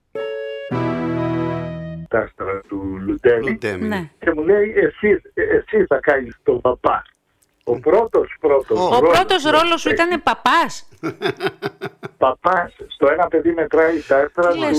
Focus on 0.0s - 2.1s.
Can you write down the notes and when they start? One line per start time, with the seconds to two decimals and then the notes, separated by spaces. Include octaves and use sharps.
0.15 A4 C#5 A#5
0.71 E2 B2 B3 D#4 E4 G4
1.15 D#5